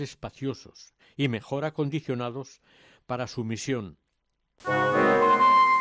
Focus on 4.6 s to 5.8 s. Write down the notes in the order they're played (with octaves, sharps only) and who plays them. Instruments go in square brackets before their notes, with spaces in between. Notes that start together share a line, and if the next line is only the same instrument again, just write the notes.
[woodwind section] G#2 C#3 F#4
D#3 F#3 G#3 A3 B3 C4
C6